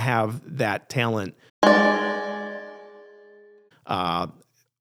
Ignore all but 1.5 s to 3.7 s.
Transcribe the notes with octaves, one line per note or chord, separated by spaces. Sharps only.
G#3 D5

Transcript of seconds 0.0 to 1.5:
have that talent.